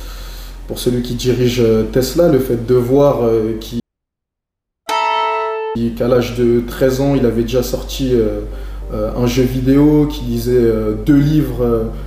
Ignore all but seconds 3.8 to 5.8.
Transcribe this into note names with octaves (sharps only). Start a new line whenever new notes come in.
A4 E5 A#5 B5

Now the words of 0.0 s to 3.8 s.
pour celui qui dirige euh, Tesla, le fait de voir euh,